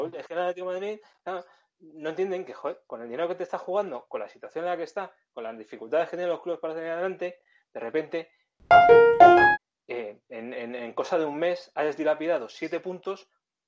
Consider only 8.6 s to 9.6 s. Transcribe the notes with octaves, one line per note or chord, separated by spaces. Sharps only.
F5
A#4
F4
G#5